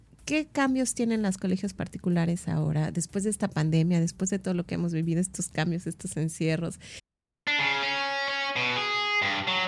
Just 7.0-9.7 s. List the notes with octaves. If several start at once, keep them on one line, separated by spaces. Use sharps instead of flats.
D4
C#3
C#4
C#4
B2
G#4
G2
F#3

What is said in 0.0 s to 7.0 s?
¿Qué cambios tienen los colegios particulares ahora, después de esta pandemia, después de todo lo que hemos vivido, estos cambios, estos encierros,